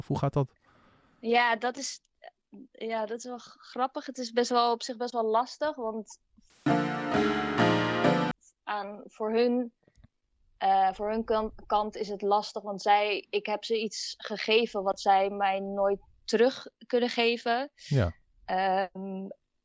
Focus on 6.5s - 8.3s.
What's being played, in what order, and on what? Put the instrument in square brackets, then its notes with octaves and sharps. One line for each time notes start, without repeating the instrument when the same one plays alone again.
[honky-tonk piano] D3 F3 A#3
D2 D3 G#3 D#4
A#2 F3 G#3 D#4
D3 F3 B3 D4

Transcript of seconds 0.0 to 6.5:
Of hoe gaat dat? Ja, dat is, ja, dat is wel grappig. Het is best wel op zich best wel lastig, want